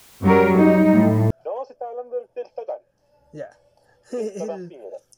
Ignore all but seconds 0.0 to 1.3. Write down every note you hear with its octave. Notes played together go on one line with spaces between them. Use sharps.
F#2 F#3 G3 A#4
G3 D#4
A2